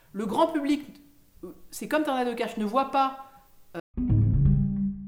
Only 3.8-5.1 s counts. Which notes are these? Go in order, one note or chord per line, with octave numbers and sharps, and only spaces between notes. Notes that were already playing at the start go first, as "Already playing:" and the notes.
B3
G#2
E3
C#3
G3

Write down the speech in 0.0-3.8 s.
le grand public, euh, c'est comme Tornado Cash, ne voit pas